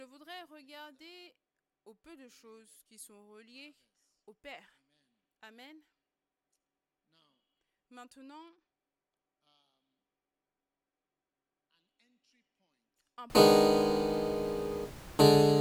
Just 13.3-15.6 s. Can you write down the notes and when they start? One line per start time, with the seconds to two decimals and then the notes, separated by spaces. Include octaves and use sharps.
13.35 D#3 G#3 B3 D4
15.19 D3 G#3 D4